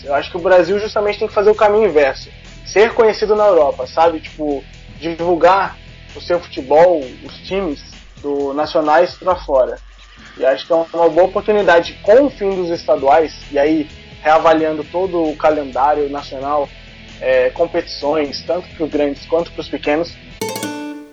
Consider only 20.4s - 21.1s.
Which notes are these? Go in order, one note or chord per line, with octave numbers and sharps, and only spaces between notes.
A4
C5
C#5
D4